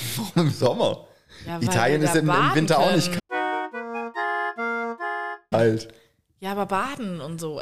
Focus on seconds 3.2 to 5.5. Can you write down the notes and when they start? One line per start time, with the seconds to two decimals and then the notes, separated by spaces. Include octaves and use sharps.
3.31 D#4 F#4 B4
3.52 A#4
3.73 A#3 B4
3.94 G#5
4.15 F4 G#4 A#5
4.58 A#3 F5
4.99 F4 G#4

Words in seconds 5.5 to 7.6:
kalt. Ja, aber baden und so.